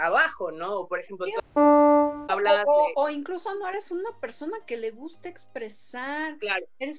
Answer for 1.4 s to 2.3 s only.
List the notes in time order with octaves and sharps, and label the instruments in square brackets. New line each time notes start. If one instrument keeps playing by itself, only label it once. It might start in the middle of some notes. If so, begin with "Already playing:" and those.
[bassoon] D4